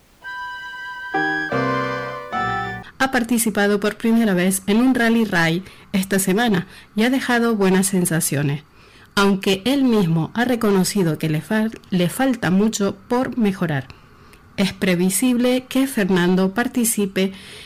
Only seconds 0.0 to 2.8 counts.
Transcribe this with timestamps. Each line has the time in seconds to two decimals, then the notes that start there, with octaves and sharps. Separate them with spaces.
0.24 B5 G6
1.14 D#3 G4 G5 G#6
1.52 C2 A#3 B4 D5 C6
2.33 B1 A#2 G4 F#5 E6 A6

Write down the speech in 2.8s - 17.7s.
ha participado por primera vez en un rally ray esta semana y ha dejado buenas sensaciones, aunque él mismo ha reconocido que le, le falta mucho por mejorar. Es previsible que Fernando participe